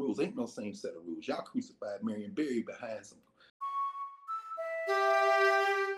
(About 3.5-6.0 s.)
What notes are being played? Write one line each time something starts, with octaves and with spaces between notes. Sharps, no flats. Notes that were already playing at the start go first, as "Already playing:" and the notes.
C#6
E6
E5
G4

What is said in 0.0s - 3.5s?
rules. Ain't no same set of rules. Y'all crucified Marion Barry behind some